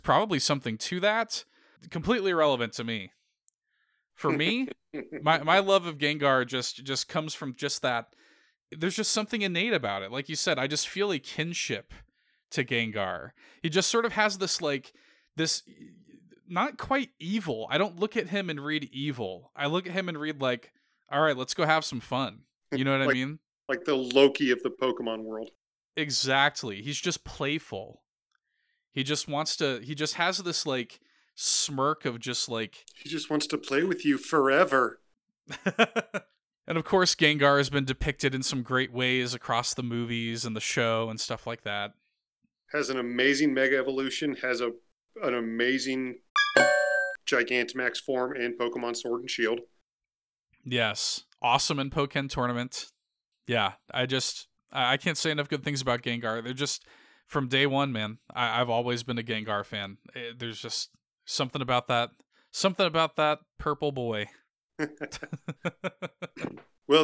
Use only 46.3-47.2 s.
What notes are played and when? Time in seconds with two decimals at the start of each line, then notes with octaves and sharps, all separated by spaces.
46.36 D6 G#6
46.57 C#5 D5 F#5 G6